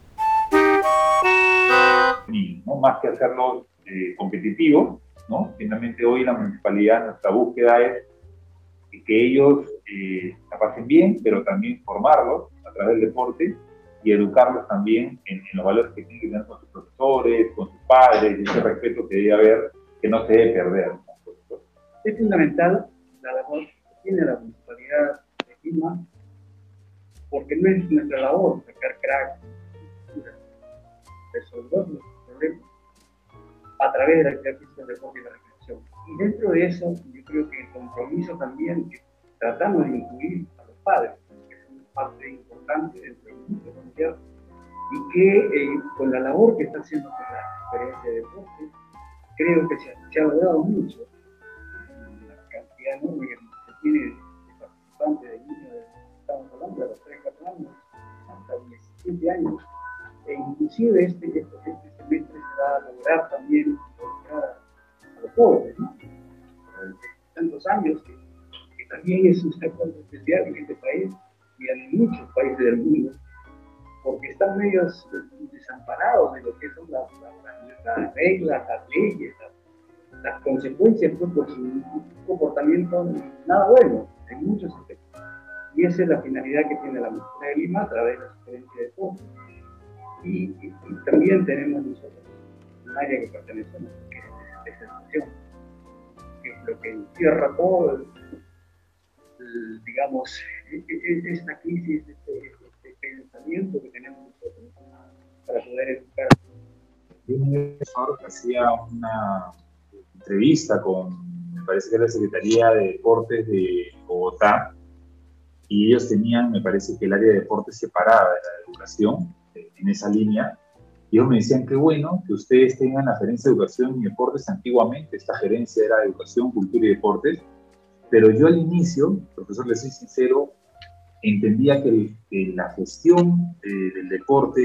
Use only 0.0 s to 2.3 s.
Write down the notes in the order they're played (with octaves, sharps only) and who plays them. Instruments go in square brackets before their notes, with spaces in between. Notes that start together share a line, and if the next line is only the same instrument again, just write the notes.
[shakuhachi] A5
[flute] D#4 [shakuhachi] G4 [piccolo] G5
[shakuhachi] D#5 [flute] C#6
[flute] F#4 [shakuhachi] A#5 [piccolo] E7
[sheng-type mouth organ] C4 B4 G6 [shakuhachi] D#6